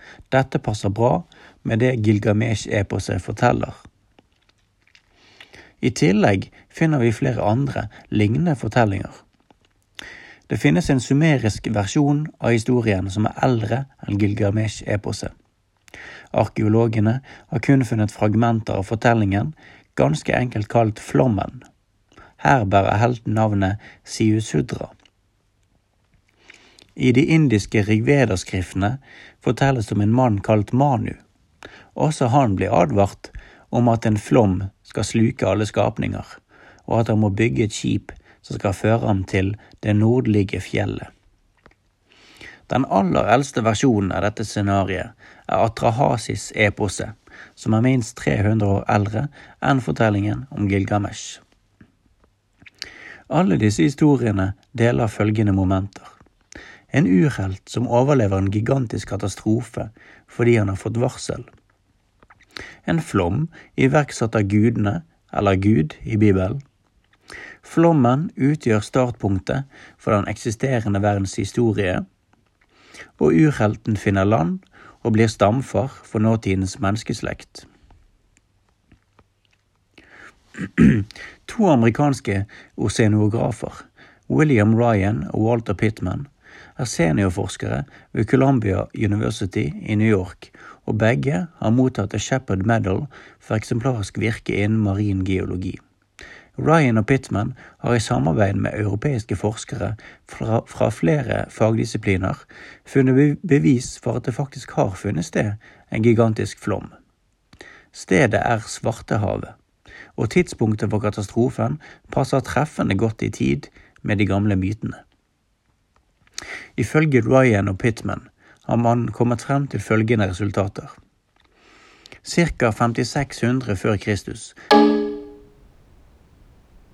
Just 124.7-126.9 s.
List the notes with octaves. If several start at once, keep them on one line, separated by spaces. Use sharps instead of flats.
A3 D4 G#4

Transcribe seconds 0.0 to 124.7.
Dette passer bra med det Gilgamesh-eposet forteller. I tillegg finner vi flere andre lignende fortellinger. Det finnes en sumerisk versjon av historien som er eldre enn Gilgamesh-eposet. Arkeologene har kun funnet fragmenter av fortellingen, ganske enkelt kalt Flommen. Her bærer helten navnet Siusudra. I de indiske rigvederskriftene fortelles om en mann kalt Manu. Også han blir advart om at en flom skal sluke alle skapninger, og at han må bygge et skip som skal føre ham til det nordlige fjellet. Den aller eldste versjonen av dette scenarioet er Atrahasis epose, som er minst 300 år eldre enn fortellingen om Gilgamesh. Alle disse historiene deler følgende momenter. En urhelt som overlever en gigantisk katastrofe fordi han har fått varsel. En flom iverksatt av gudene, eller Gud, i Bibelen. Flommen utgjør startpunktet for den eksisterende verdens historie, og urhelten finner land og blir stamfar for nåtidens menneskeslekt. To amerikanske oseanografer, William Ryan og Walter Pittman, er seniorforskere ved Columbia University i New York, og begge har mottatt The Shepherd Medal for eksemplarisk virke innen marin geologi. Ryan og Pittman har i samarbeid med europeiske forskere fra, fra flere fagdisipliner funnet bevis for at det faktisk har funnet sted en gigantisk flom. Stedet er Svartehavet, og tidspunktet for katastrofen passer treffende godt i tid med de gamle mytene. Ifølge Ryan og Pittman har man kommet frem til følgende resultater. Ca. 5600 før Kristus